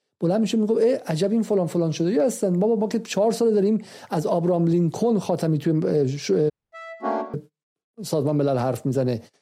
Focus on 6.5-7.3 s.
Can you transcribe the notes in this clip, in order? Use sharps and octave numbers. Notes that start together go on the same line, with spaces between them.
E5
A3 A#3 C#4 D4 F#4